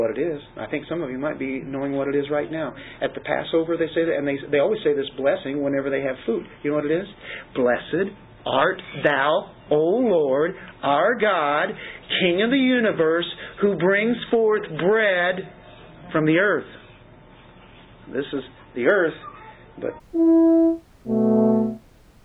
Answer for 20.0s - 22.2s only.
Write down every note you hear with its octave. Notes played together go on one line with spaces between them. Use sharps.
E4
B2 A3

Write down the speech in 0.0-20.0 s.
what it is. I think some of you might be knowing what it is right now. At the Passover, they say that, and they they always say this blessing whenever they have food. You know what it is? Blessed art thou, O Lord, our God, King of the universe, who brings forth bread from the earth. This is the earth, but